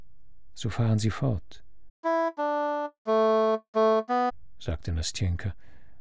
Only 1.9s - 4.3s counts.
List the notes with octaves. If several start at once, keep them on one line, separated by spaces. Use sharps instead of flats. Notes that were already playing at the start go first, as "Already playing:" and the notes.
E4
D4
A3
A3
B3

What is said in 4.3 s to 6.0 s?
sagte Nastjenka,